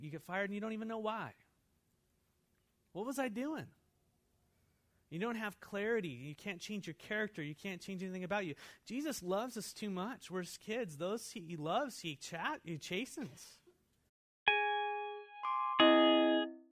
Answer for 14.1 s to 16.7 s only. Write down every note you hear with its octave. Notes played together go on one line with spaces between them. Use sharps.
G#4 G#5
C6 D6
C4 E4 G#4 D#5